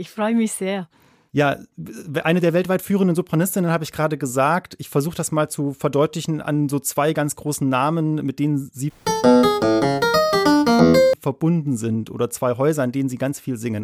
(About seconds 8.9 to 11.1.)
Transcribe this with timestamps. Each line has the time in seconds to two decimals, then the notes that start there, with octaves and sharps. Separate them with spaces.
9.07 A4
9.24 B2
9.43 G#4
9.62 A2
9.82 C#3
10.02 A#4
10.14 D#5
10.33 G4
10.46 D4
10.67 A#3
10.79 E2
10.94 C5